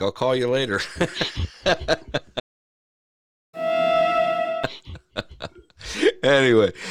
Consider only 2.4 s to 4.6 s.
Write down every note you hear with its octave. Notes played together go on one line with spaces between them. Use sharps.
E5 F5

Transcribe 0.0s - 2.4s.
I'll call you later.